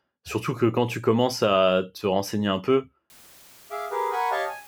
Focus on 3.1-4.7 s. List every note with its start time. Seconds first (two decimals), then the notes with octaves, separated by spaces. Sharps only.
3.71 G#4 E5 F5 D6
3.91 G4 G#4 A#4 B4
4.12 A#4 F#5 G#5 B5 C#6
4.31 G4 C#5 D#5 F5 A5 C#6
4.49 G#5